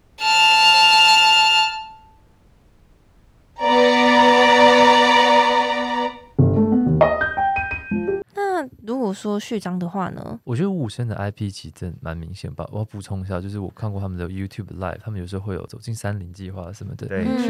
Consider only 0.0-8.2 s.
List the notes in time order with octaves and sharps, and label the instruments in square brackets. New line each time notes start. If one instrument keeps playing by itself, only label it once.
[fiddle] A5 F6
[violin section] B3 D5 A#5
[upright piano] G1
A3
B3
D#2
D#5
G6
G5
D#7
D#7
F3
G4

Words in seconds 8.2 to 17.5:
那如果说序章的话呢？我觉得五五声的 IP 其实真蛮明显吧。我要补充一下，就是我看过他们的 YouTube Live，他们有时候会有走进森林计划什么的。对，